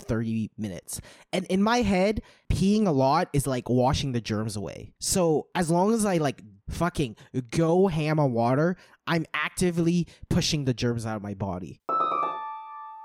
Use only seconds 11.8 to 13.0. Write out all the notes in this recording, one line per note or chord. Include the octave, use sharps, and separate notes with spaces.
E6
D#6
D6
A5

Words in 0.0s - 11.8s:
30 minutes. And in my head, peeing a lot is like washing the germs away. So as long as I like fucking go ham on water, I'm actively pushing the germs out of my body.